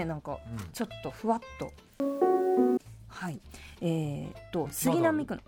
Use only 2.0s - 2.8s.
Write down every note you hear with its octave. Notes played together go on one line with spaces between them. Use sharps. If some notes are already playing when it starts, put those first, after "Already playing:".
Already playing: C#4
F#4
B3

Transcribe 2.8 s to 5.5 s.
はい。えー、っと杉並区の。